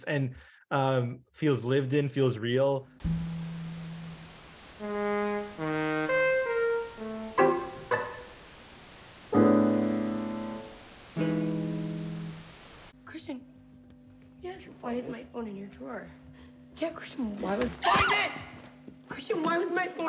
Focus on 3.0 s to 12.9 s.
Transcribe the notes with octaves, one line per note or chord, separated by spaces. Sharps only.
E3
G#3
D#3
C5
A#4
A3
C4 F4 G4 C5 B5
B4 D#5 A5
A2 D3 B3 G#4 A4
E3 G#3 D#4 B4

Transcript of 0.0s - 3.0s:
and um feels lived in, feels real.